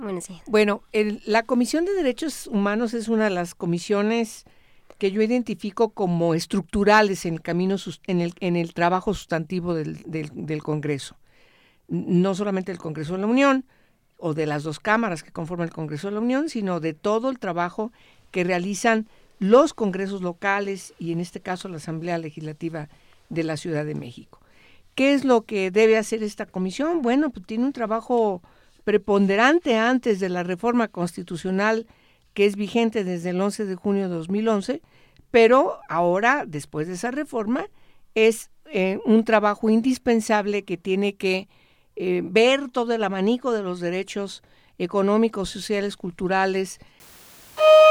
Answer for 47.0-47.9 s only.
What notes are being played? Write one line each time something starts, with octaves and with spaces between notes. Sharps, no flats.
D#5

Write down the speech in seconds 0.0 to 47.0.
Buenos días. Bueno, la Comisión de Derechos Humanos es una de las comisiones que yo identifico como estructurales en el camino, en el, en el trabajo sustantivo del, del, del Congreso. No solamente el Congreso de la Unión, o de las dos cámaras que conforman el Congreso de la Unión, sino de todo el trabajo que realizan los congresos locales y en este caso la Asamblea Legislativa de la Ciudad de México. ¿Qué es lo que debe hacer esta comisión? Bueno, pues tiene un trabajo preponderante antes de la reforma constitucional que es vigente desde el 11 de junio de 2011, pero ahora, después de esa reforma, es eh, un trabajo indispensable que tiene que eh, ver todo el abanico de los derechos económicos, sociales, culturales,